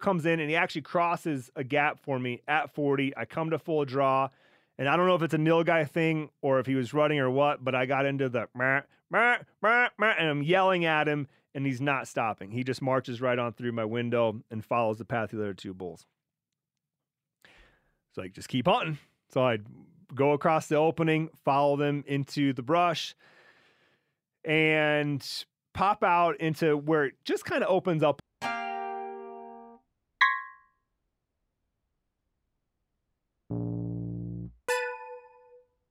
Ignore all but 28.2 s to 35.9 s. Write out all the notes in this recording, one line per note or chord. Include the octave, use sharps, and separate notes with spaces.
A#3 G4 G#4 F5
C6 C#6 G#6 A#6 B6
A#1
B4 A5 D#7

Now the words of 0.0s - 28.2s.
comes in and he actually crosses a gap for me at 40. I come to full draw, and I don't know if it's a nilgai thing or if he was running or what, but I got into the meh, meh, meh, and I'm yelling at him, and he's not stopping. He just marches right on through my window and follows the path of the other two bulls. So like, just keep hunting. So I'd go across the opening, follow them into the brush, and pop out into where it just kind of opens up